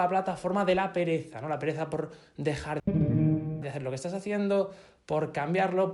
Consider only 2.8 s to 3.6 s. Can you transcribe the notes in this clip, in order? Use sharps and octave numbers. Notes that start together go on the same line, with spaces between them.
G3
D#3
D3
A#2
D#3